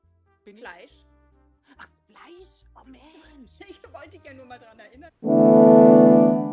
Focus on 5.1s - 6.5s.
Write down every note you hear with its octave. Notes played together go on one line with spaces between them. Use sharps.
D3 E3 A3 B3 D4 E4